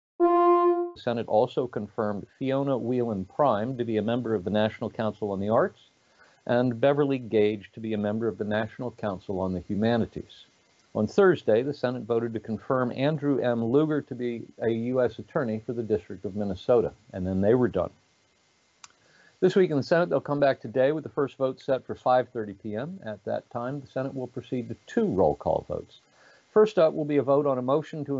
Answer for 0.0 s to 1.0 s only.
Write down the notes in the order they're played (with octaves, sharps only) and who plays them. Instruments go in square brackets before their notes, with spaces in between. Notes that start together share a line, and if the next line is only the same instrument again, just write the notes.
[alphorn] F4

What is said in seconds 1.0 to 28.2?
Senate also confirmed Fiona Whelan Prime to be a member of the National Council on the Arts, and Beverly Gage to be a member of the National Council on the Humanities. On Thursday, the Senate voted to confirm Andrew M. Luger to be a U.S. Attorney for the District of Minnesota, and then they were done. This week in the Senate, they'll come back today with the first vote set for 5.30 p.m. At that time, the Senate will proceed to two roll call votes. First up will be a vote on a motion to